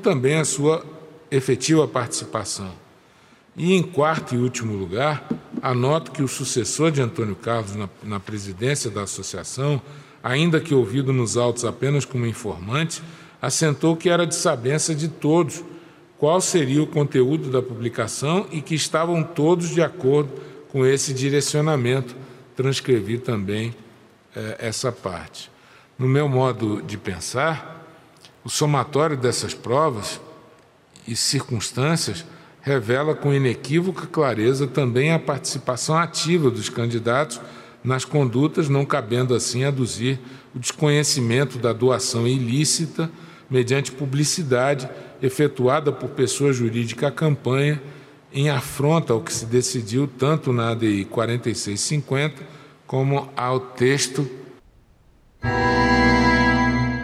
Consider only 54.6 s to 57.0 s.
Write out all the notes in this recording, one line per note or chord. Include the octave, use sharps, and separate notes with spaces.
C2 B2 A#3 B3 E4 G4 A#5 C7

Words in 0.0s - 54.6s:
também a sua efetiva participação. E, em quarto e último lugar, anoto que o sucessor de Antônio Carlos na, na presidência da associação, ainda que ouvido nos autos apenas como informante, assentou que era de sabença de todos qual seria o conteúdo da publicação e que estavam todos de acordo com esse direcionamento. Transcrevi também eh, essa parte. No meu modo de pensar, o somatório dessas provas e circunstâncias revela com inequívoca clareza também a participação ativa dos candidatos nas condutas, não cabendo assim aduzir o desconhecimento da doação ilícita mediante publicidade efetuada por pessoa jurídica à campanha em afronta ao que se decidiu tanto na ADI 4650 como ao texto